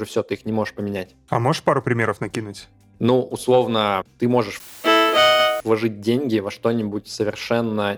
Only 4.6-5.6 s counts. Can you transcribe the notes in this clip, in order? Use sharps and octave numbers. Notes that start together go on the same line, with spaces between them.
E4 A4
D#5 F#5